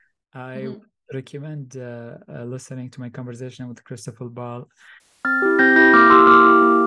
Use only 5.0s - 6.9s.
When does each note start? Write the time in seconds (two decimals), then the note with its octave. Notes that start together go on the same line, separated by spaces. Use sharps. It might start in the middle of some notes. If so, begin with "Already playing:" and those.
5.25 C4 F6 A6
5.42 E4 G4
5.59 C4 G6 A#6
5.76 E4 G4 G6 A#6
5.93 A#3 D6 F6
6.10 E4 G4 C6 E6
6.27 A#3 D6 F6
6.45 E4 G4
6.62 A#3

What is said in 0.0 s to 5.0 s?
i mm-hmm. recommend uh, uh, listening to my conversation with Christopher Bahl,